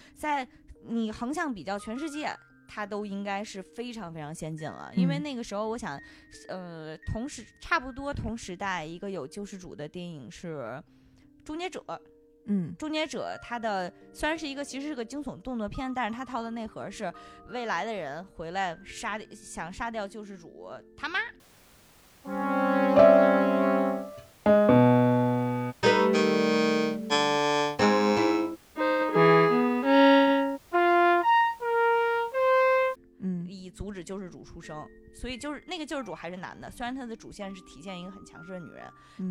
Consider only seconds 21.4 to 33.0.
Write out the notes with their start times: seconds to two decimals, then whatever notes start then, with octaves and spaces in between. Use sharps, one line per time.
22.26 G3 C4 C#4
22.96 D5 E5
24.46 G#3
24.69 B2
25.83 G3 A3 D#4 B4
26.14 D#3
27.10 D3
27.79 G#2 G#3 C4
28.17 E4
28.77 D#4 C5
29.12 E3 G#4
29.52 B3
29.85 C#4 A#5
30.74 F4
31.23 A#5
31.62 A#4
32.35 C5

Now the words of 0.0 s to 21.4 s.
在你横向比较全世界。它都应该是非常非常先进了，因为嗯。那个时候，我想，呃，同时差不多同时代一个有救世主的电影是《终结者》，嗯。终结者，它的虽然是一个其实是个惊悚动作片，但是它套的内核是未来的人回来杀想杀掉救世主他妈，